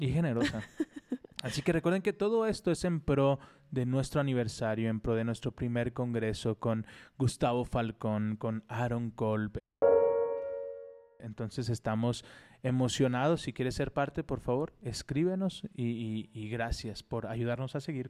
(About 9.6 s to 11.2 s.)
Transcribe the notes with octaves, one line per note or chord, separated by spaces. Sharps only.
A#4 C#5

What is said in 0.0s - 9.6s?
Y generosa. Así que recuerden que todo esto es en pro de nuestro aniversario, en pro de nuestro primer congreso con Gustavo Falcón, con Aaron Kolb.